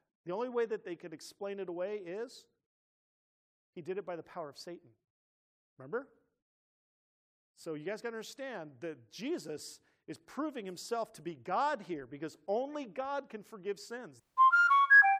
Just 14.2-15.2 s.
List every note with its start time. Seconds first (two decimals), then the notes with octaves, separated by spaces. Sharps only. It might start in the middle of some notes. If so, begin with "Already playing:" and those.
14.38 C6
14.52 F6
14.70 C#6
14.90 G#6
15.03 G5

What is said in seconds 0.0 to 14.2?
The only way that they could explain it away is he did it by the power of Satan. Remember? So you guys got to understand that Jesus is proving himself to be God here because only God can forgive sins.